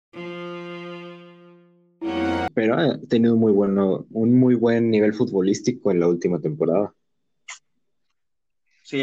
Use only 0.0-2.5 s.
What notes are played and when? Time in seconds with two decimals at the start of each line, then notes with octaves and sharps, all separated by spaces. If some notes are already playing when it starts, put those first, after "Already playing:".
0.13 F3
2.02 F2 G3 A#3 B3 C#4 E4 F#5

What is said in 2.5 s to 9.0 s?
pero ha tenido muy bueno, un muy buen nivel futbolístico en la última temporada. Sí,